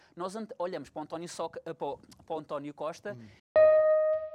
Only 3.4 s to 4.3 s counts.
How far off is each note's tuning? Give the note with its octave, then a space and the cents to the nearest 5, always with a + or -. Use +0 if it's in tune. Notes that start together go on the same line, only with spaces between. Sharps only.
D#5 +0